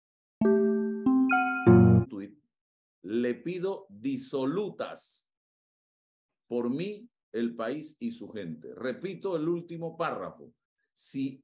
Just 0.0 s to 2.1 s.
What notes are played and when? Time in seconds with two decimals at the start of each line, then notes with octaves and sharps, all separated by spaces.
0.41 A3 G4
1.06 C4
1.29 F#5 F6 D#7
1.67 F#2 A#2 F4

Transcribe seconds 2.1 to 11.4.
tuit, le pido disolutas por mí, el país y su gente. Repito el último párrafo. Si